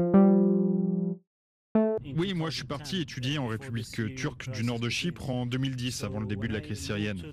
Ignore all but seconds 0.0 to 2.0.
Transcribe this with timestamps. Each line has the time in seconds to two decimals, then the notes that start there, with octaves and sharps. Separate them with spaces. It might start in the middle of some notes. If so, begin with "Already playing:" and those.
Already playing: F3
0.14 G3
1.75 A3